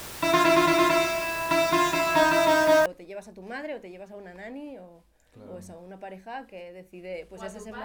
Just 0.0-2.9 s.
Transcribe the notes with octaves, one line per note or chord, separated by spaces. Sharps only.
E4
F4
E4
F4
E4
F4
E4
E4
F4
E4
D#4
E4
D#4
D#4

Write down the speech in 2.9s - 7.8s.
O te llevas a tu madre, o te llevas a una nani, o, Claro. o es a una pareja que decide, pues esa semana...